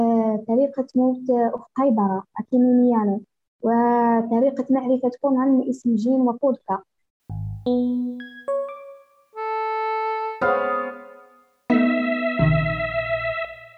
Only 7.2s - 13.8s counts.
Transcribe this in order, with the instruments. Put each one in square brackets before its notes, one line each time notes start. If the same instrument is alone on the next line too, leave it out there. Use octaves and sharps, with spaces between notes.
[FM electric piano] G#1
B3
G#6
C#5
D6
[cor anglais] A4
[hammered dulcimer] B3 F5 [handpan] G#4 C5 C#5
[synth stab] A3 D#4 [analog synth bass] B3 [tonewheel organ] E5
[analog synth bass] A#1 [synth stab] C3 D#3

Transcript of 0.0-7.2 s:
طريقة موت أخت هايبرا أكيمي ميانو وطريقة معرفة كونان باسم جين وفودكا